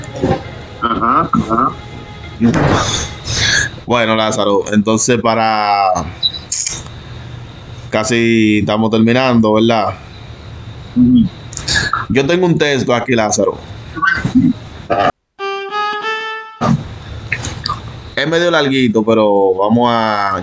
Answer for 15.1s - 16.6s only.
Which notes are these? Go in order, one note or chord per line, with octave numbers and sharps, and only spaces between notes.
G4
G#4
A4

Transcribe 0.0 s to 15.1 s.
Ajá, ajá. Bueno, Lázaro, entonces para. Casi estamos terminando, ¿verdad? Yo tengo un texto aquí, Lázaro.